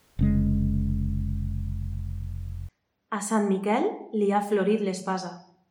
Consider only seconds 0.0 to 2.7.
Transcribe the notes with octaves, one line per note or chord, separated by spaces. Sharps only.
F1 C#3 G#3